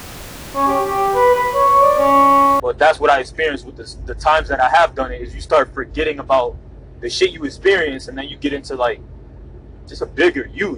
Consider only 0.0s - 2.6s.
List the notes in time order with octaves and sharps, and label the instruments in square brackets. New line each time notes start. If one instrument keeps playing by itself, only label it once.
[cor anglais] C#4
G4
G4
B4
B4
C#5
D5
C#4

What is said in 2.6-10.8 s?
but that's what I experienced with this, the times that I have done it. Is you start forgetting about the shit you experience, and then you get into like just a bigger you.